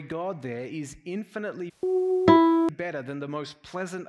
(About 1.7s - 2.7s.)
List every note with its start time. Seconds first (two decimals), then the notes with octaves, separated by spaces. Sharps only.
1.83 F#4
2.28 E4